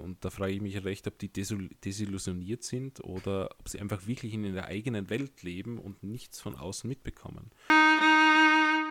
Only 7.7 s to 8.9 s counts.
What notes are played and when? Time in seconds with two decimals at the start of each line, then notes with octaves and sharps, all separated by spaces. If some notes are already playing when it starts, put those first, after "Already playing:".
Already playing: D#4
8.00 D#4